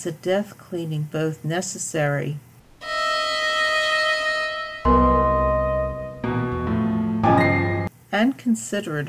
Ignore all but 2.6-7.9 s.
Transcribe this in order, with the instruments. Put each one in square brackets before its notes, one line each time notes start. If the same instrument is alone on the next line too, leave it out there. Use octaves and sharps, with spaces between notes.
[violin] D#5 E5
[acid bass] C2 [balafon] F#3 B3 A#4 [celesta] B4 C6 [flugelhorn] D#5
[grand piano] B2 [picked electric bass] E3 A#3
[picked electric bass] E2
[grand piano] A2 [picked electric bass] F3
[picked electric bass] G2 F#3 B3 [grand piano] C#3 F3 D6 [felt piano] D#5 G#5
[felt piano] F3 [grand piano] A#6 C7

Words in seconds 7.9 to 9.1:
and considerate